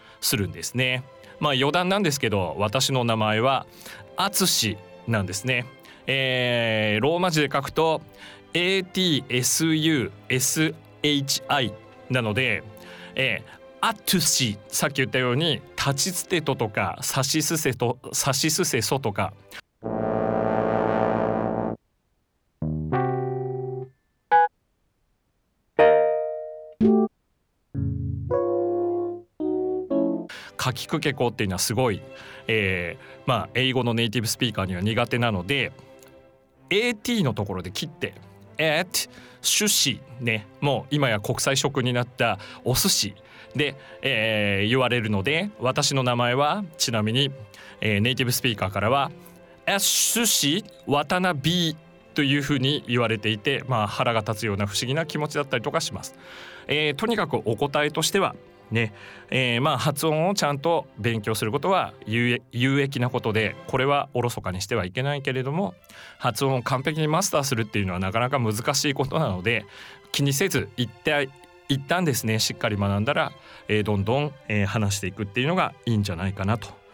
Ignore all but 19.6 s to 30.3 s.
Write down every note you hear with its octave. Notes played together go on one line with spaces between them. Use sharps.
A#1 A2
D#2
C3 F#4 G4
B4 G#5 F#6 G#6
A#4 D#5 F5
A3 F#4 G4
F2 A2 C#3
G#2 F4 B4 C#5
D#2 D#4 F#4
F3 A3 C#4 D#4 E4 C#5